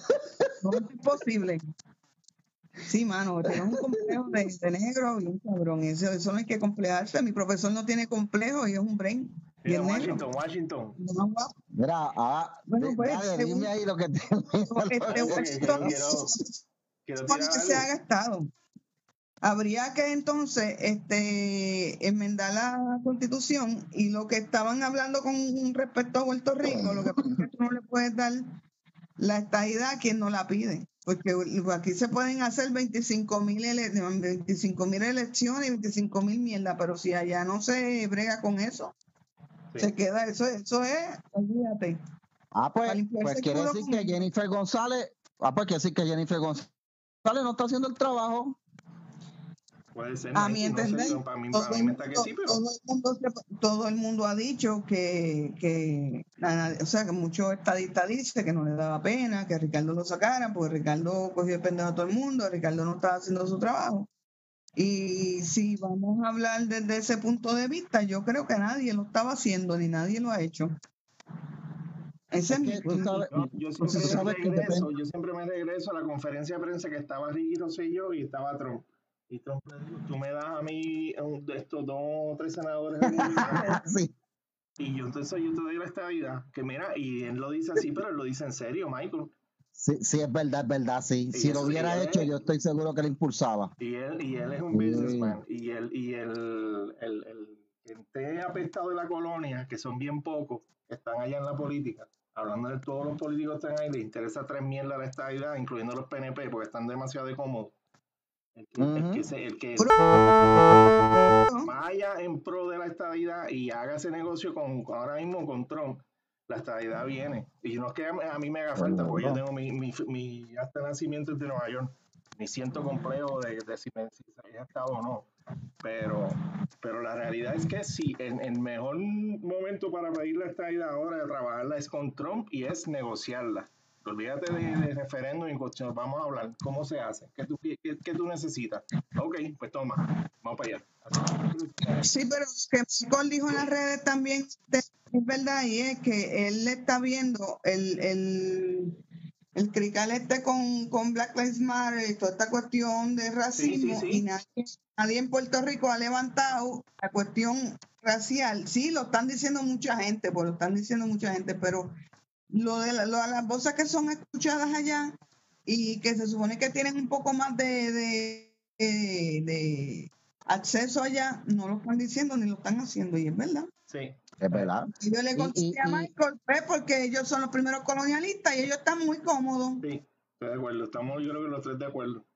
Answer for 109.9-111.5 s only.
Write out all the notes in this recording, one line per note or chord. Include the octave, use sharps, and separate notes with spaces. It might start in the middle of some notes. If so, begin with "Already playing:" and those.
Already playing: A4
E3
A2
A3
A2
E3
A2
A3
A2
F#3
A2